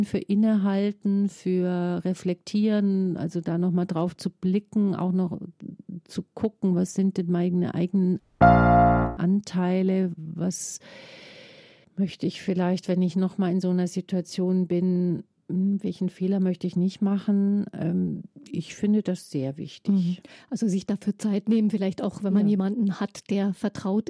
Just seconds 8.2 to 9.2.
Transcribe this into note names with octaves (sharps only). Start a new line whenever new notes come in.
A#1 F5 F6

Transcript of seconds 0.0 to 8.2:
für Innehalten, für Reflektieren, also da nochmal drauf zu blicken, auch noch zu gucken, was sind denn meine eigenen